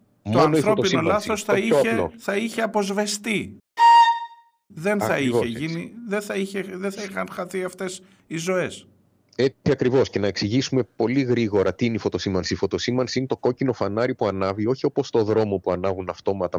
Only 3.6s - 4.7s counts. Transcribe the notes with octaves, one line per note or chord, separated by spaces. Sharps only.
A#5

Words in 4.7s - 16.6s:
Δεν θα είχε γίνει, δεν θα, είχε, δεν θα είχαν χαθεί αυτές οι ζωές. Έτσι ακριβώς. Και να εξηγήσουμε πολύ γρήγορα τι είναι η φωτοσήμανση. Η φωτοσήμανση είναι το κόκκινο φανάρι που ανάβει, όχι όπως το δρόμο που ανάβουν αυτόματα